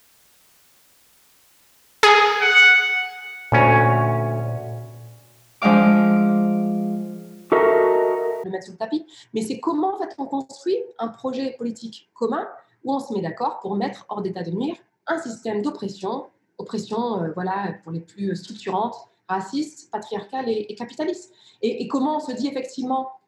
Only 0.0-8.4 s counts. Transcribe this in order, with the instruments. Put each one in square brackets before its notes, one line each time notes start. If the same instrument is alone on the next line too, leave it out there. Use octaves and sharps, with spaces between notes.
[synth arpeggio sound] G#4
[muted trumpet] F#5
[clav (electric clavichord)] D2 C#4 [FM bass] A#2
[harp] F3 G#3 D4 F5 D6
[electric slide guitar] F#4 A4 A#4 D#5 E5